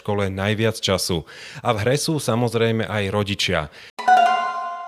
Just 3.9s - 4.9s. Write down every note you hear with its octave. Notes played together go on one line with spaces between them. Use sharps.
B5
F#5
F5
C6